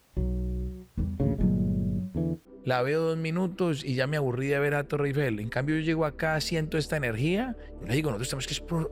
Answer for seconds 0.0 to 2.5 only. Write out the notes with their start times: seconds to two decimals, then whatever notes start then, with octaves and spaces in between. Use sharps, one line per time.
0.17 B1 F#3
0.97 E2 G3
1.20 A1 D2 A#2 C#3 A#3
1.38 G1 G2 A#2 F#3 G#3
2.15 E2 D3 E3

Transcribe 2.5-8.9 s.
la veo dos minutos y ya me aburrí de ver a Torre Eiffel. En cambio, yo llego acá, siento esta energía. Le digo, nosotros tenemos que explo-